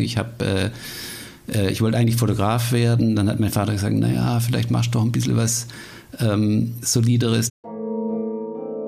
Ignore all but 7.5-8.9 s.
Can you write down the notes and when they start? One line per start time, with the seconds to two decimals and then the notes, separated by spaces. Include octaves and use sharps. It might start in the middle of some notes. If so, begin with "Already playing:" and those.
7.64 A2 E3 A#3
8.09 A2 E3 A#3 D6
8.54 D3 A3 C4 D6